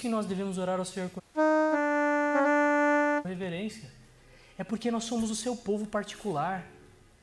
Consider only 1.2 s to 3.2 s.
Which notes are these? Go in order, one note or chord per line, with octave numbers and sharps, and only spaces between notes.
D#4
D4
C#4
D4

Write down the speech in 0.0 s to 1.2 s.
que nós devemos orar ao Senhor com